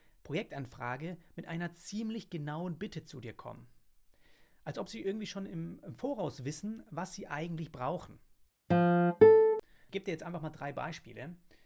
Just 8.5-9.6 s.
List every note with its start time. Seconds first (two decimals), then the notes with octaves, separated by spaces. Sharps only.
8.70 F3
9.21 A4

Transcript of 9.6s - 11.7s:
Gebe dir jetzt einfach mal drei Beispiele.